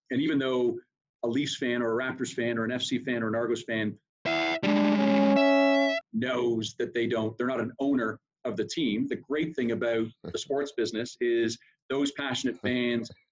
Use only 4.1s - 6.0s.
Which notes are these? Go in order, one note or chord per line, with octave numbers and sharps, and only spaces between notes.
E4 E5 F#5
G3 G#3 D4
C#4
E5